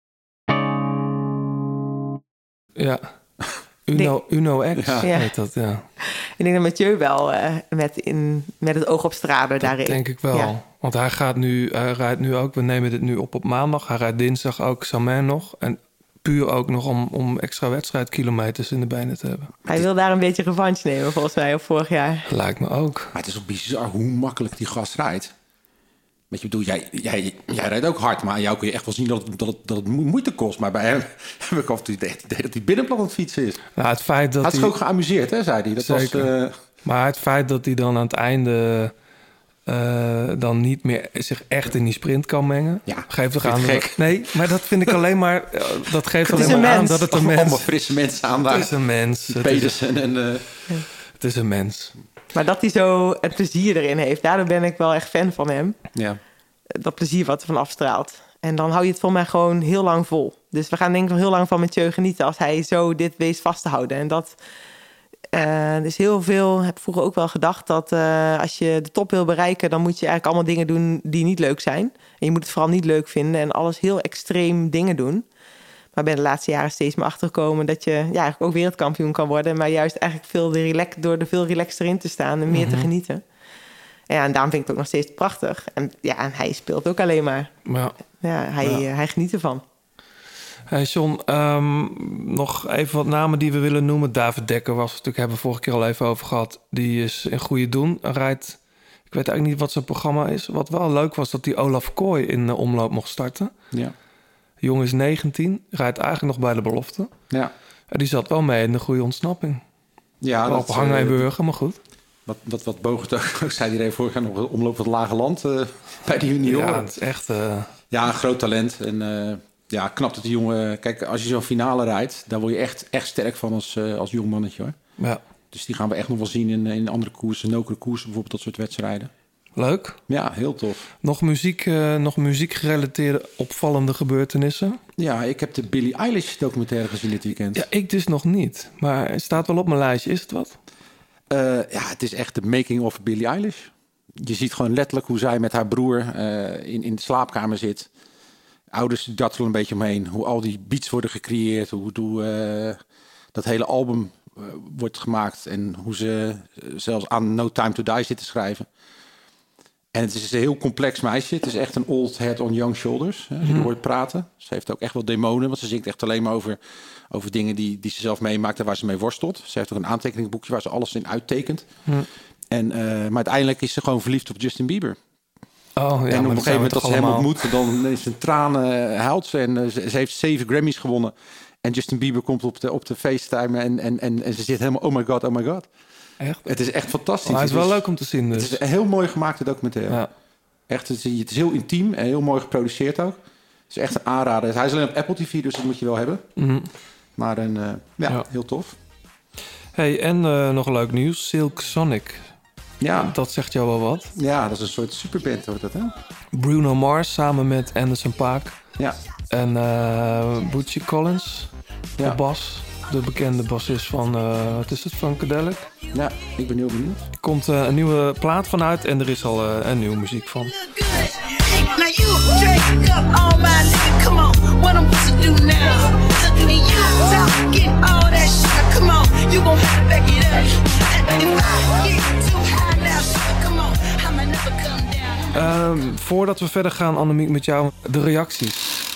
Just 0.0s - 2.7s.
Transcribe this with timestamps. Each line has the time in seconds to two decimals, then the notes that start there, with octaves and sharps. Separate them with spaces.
0.49 C#3 G#3 D#4 C#5 D5